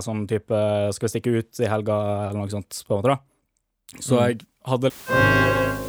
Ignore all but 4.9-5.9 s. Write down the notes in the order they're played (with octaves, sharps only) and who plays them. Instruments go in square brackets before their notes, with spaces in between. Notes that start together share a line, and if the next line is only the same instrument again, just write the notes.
[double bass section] G#1 C3 [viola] C#4 C5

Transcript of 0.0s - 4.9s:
sånn type skal vi stikke ut i helga, eller noe sånt, på en måte, da. Så jeg hadde